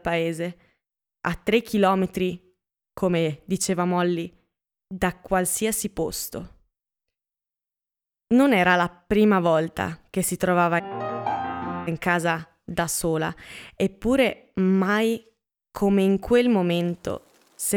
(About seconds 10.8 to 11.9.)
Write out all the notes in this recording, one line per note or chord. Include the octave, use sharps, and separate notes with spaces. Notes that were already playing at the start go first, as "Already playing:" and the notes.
Already playing: G3
A#2
D#5
A#2
F2 G5
F2
F3